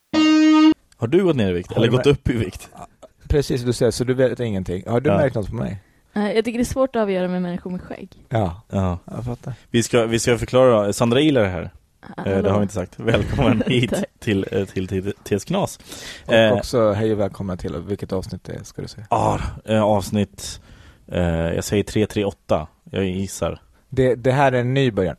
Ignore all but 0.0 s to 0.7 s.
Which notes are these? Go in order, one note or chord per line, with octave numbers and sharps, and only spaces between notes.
D#4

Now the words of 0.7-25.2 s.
Har du gått ner i vikt? Har Eller gått upp i vikt? Precis, du säger så du vet ingenting. Har du Ja. märkt något på mig? Eh, Jag tycker det är svårt att avgöra med människor med skägg. Ja, Ja jag fattar. Vi ska, vi ska förklara, Sandra Ilar är här eh, Det Hallå. har vi inte sagt Välkommen hit Tack. till, eh, till, till TS Knas Och Eh, också hej och välkomna till, vilket avsnitt det är ska du säga. eh, Avsnitt eh, Jag säger 338 Jag gissar Det, det här är en ny början.